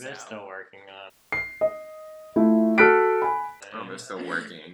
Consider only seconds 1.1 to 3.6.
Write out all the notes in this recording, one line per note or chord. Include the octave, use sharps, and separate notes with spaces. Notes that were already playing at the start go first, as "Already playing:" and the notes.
C7
D#5
A3 E4 F4
F#4 A4 F6 F#6 B6 D7
G#5 B5